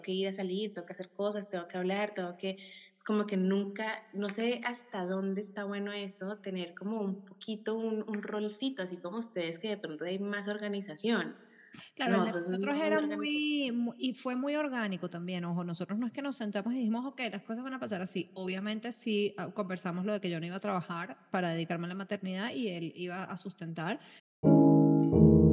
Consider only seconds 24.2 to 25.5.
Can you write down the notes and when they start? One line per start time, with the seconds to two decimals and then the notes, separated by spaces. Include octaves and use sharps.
24.43 D#3 G#3 C#4 E4
25.12 E2 D#3 A3 E4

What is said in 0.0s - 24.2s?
que ir a salir, tengo que hacer cosas, tengo que hablar, tengo que, es como que nunca, no sé hasta dónde está bueno eso, tener como un poquito un, un rolcito, así como ustedes que de pronto hay más organización. Claro, nosotros era muy, y fue muy orgánico también, ojo, nosotros no es que nos sentamos y dijimos, ok, las cosas van a pasar así. Obviamente sí ah, conversamos lo de que yo no iba a trabajar para dedicarme a la maternidad y él iba a sustentar,